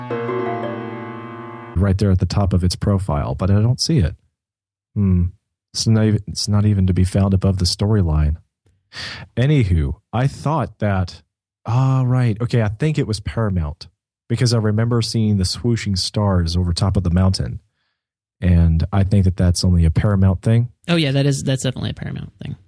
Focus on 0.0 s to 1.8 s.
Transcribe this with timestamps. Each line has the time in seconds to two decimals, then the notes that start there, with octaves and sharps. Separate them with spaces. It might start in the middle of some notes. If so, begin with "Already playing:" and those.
Already playing: B2
0.10 A#2 A#4
0.28 A#2 F#4
0.39 A#2
0.46 A2 F5
0.63 A2 D5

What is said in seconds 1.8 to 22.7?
right there at the top of its profile, but I don't see it. Hmm. It's not even, it's not even to be found above the storyline. Anywho, I thought that. Ah, right. Okay, I think it was Paramount because I remember seeing the swooshing stars over top of the mountain, and I think that that's only a Paramount thing. Oh yeah, that is that's definitely a Paramount thing.